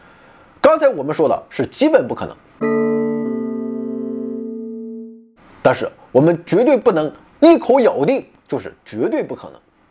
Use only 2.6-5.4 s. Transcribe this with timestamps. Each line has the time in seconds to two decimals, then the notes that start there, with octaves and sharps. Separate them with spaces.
2.61 D3 A#3 A4 B6
3.25 C3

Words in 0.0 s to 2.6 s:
刚才我们说的是基本不可能，